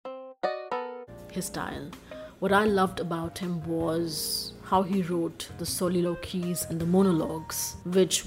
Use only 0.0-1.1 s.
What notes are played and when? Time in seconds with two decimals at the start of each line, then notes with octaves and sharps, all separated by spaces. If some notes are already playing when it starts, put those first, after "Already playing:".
0.05 C4
0.43 F#4 D5 D#5
0.71 B3 A4 A#4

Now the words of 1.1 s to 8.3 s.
his style. What I loved about him was how he wrote the soliloquies and the monologues, which